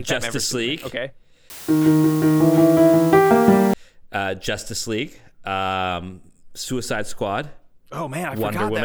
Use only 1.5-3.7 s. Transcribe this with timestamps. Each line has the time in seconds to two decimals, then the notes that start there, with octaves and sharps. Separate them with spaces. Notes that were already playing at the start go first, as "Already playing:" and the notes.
1.68 D#3
1.86 D#3
2.04 D#3
2.22 D#3
2.40 E3
2.58 E3
2.77 E4
2.94 E3
3.13 G4
3.31 A#3
3.48 G3